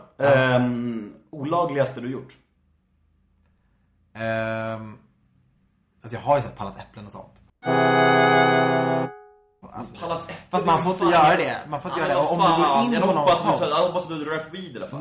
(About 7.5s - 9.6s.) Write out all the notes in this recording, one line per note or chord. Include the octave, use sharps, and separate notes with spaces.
C3 E3 G#4 F#5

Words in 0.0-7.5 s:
då. Ehm, olagligaste du gjort? Ehm, alltså jag har ju sett pallat äpplen och sånt.